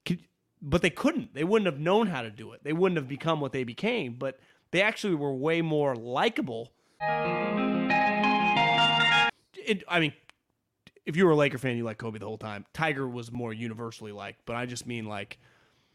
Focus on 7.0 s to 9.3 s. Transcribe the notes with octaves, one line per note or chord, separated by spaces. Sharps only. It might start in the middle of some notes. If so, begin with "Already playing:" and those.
Already playing: D#3 D#5 G#5
A#3
F3
G#3
C4
F3
F3 D#5 G#5
G#3
C4 G#5 C6
F3
D#3 F5 A#5
A#3
F5 A#5
D#3
F5 A#5
A#3
G#5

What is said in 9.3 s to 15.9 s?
It, I mean, if you were a Laker fan, you like Kobe the whole time. Tiger was more universally liked, but I just mean like,